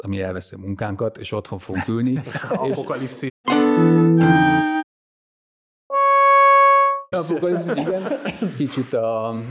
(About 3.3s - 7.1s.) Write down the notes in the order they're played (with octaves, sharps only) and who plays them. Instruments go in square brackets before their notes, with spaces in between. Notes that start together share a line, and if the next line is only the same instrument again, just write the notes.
[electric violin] B3 A4 [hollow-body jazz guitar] D4 F#5 C6
[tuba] E3
[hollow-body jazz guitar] F2 D3 [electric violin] D#4 G5
[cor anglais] C#5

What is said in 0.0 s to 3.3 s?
ami elveszi a munkánkat, és otthon fogunk ülni. apokalipszis.